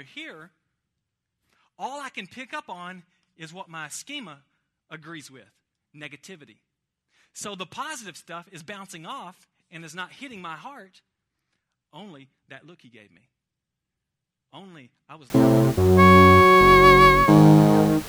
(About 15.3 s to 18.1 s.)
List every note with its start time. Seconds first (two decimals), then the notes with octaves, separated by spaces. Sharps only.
15.34 A2 C3
15.77 F#2 F#3
15.99 C#5
16.60 F#1
17.28 G#2 D#3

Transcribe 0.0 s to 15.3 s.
here, all I can pick up on is what my schema agrees with negativity. So the positive stuff is bouncing off and is not hitting my heart only that look he gave me. Only I was